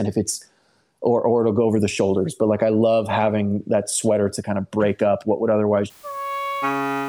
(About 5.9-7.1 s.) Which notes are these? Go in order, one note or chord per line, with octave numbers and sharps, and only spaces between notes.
C#5
C#3